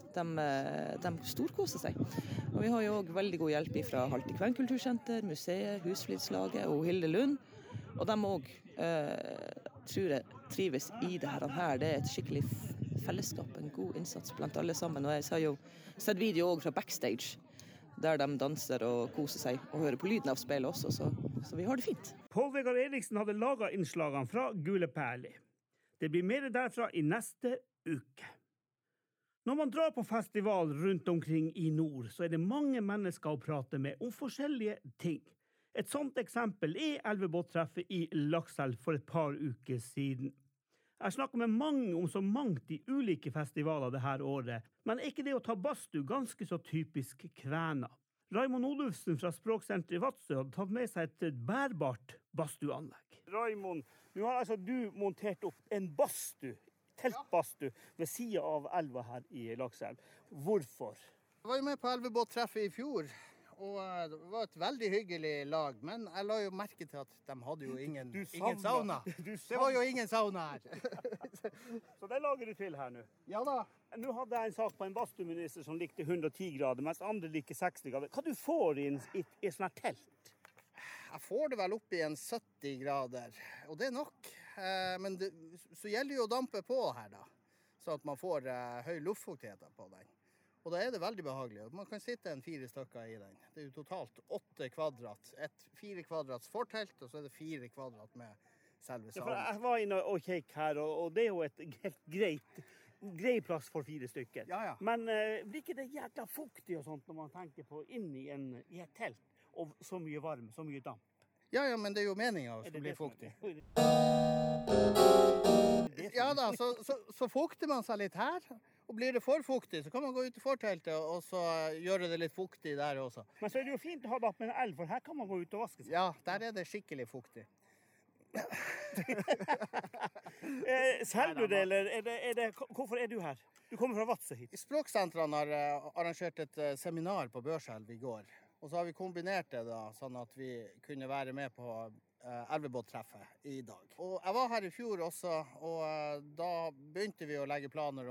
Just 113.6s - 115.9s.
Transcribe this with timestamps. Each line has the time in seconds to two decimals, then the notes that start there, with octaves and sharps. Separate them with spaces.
113.77 D#3 A#3 B3 D#4
114.68 C#2 G#2 C3
114.95 G3 C4 C#4 F#4 G#4 E5
115.44 E2 G3 A#3 D#4